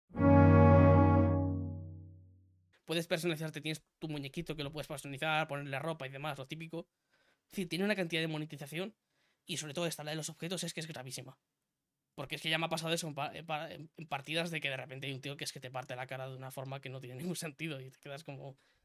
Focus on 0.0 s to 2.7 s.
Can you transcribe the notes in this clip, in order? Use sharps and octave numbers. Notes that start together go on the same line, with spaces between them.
F#2 D#3 A#3 C#4